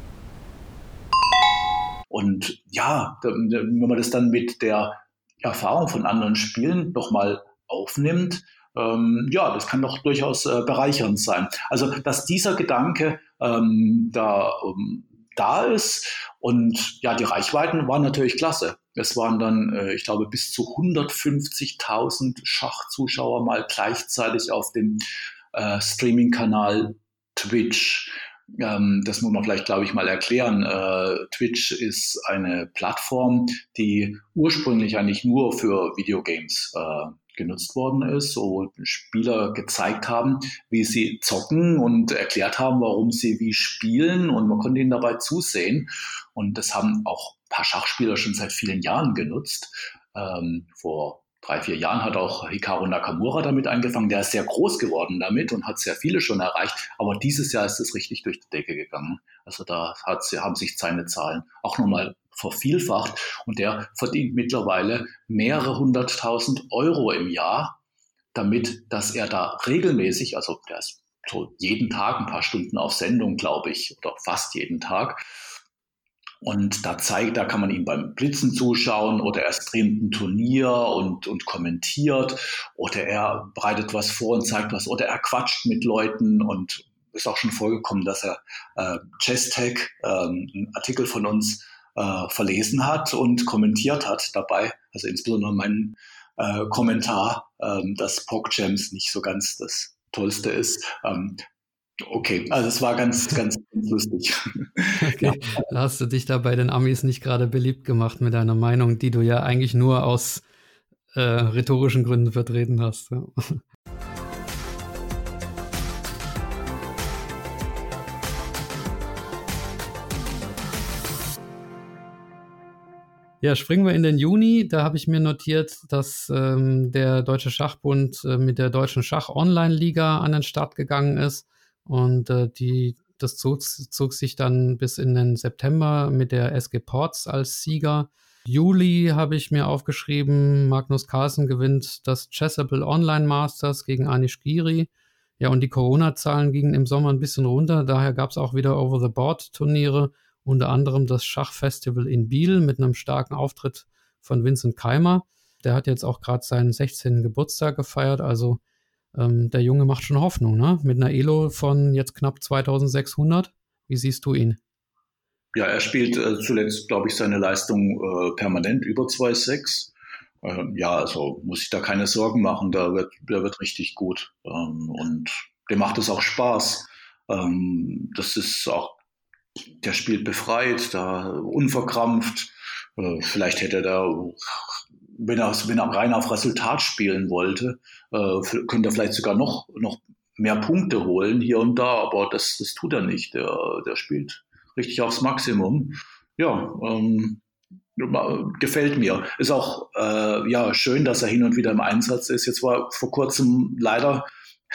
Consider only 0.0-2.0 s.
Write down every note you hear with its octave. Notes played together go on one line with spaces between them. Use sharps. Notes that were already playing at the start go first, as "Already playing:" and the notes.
C6
B5
F#5
G#5